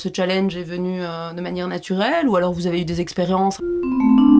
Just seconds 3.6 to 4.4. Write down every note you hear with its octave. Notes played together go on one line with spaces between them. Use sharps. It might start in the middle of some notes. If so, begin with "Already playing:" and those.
Already playing: F4
C4
B3
A3
C4
D4